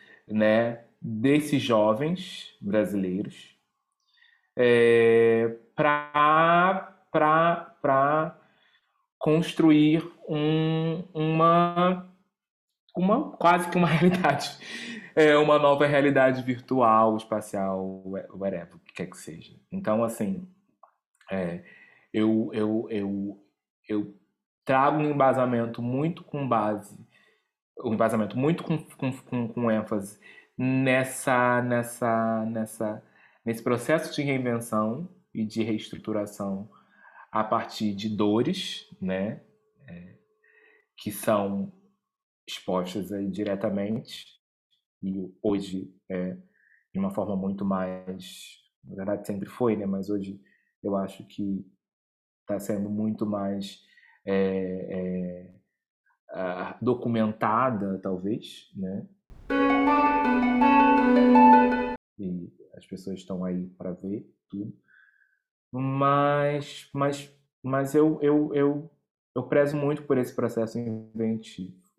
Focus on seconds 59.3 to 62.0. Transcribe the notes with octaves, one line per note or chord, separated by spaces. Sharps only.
C#4 B4
F#5
D4 A5
B4
B3 B4
F#5
C#4 A5
B4
B3 B4
D5
A5
B4
B4